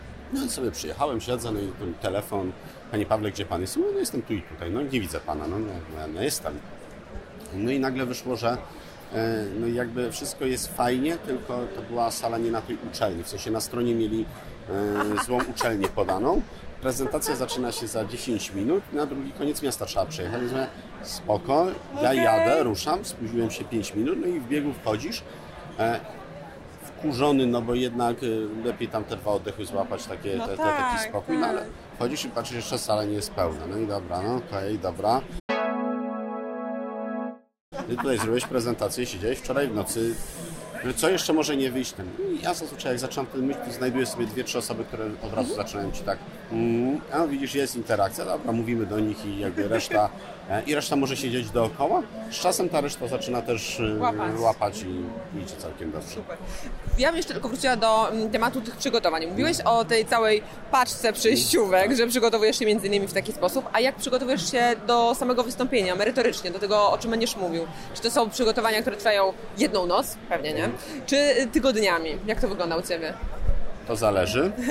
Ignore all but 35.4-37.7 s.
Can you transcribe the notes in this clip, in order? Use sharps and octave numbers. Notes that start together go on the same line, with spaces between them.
A3 B3 C#5 E5 G#5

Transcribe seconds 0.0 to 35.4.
No i sobie przyjechałem, siedzę, no i ten telefon, Panie Pawle, gdzie Pan jest? No, no jestem tu i tutaj, no nie widzę Pana, no, no, no jestem. No i nagle wyszło, że e, no jakby wszystko jest fajnie, tylko to była sala nie na tej uczelni, w sensie na stronie mieli e, złą uczelnię podaną. Prezentacja zaczyna się za 10 minut, na drugi koniec miasta trzeba przejechać. Spoko, ja jadę, ruszam, spóźniłem się 5 minut, no i w biegu wchodzisz. E, wkurzony, no bo jednak y, lepiej tam te dwa oddechy złapać, takie, No te, te, tak, taki spokój, no tak. ale chodzisz i patrzysz, jeszcze sala nie jest pełna. No i dobra, no okej, dobra.